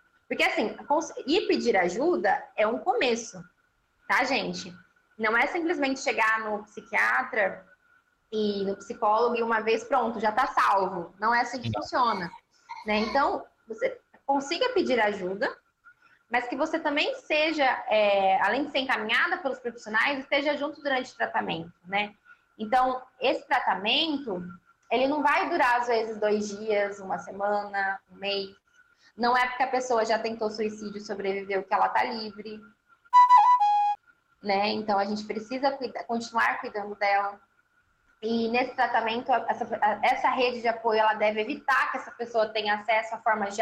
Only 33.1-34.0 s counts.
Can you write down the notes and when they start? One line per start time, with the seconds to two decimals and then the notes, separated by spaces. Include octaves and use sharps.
33.13 B5
33.29 B5
33.37 G#5
33.44 B5
33.59 G#5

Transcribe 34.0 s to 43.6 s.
né? Então, a gente precisa continuar cuidando dela. E nesse tratamento, essa, essa rede de apoio, ela deve evitar que essa pessoa tenha acesso a formas de